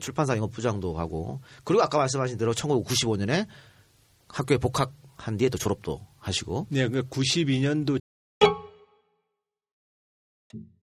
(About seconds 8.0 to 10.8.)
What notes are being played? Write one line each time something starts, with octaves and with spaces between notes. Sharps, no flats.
G#4 A4 G5 C#6